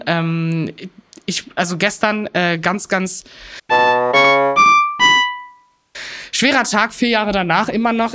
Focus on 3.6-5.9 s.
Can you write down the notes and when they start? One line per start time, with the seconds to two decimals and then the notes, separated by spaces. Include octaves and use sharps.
3.70 B2 A5
4.13 C#3 C#6
4.57 D6
5.00 B5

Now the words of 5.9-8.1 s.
schwerer Tag, vier Jahre danach immer noch.